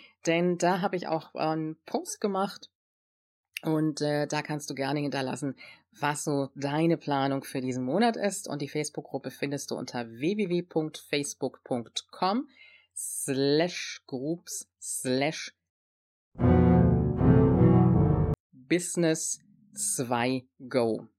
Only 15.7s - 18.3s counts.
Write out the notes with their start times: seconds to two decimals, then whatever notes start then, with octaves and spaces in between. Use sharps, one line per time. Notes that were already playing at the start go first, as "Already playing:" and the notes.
16.38 F1 B1 B2 F3 B3
16.73 D2
17.16 A#1 F#2 C3 E3 A3
17.52 B2 E3 F#3
17.87 G1 D#2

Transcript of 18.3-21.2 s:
business 2 go.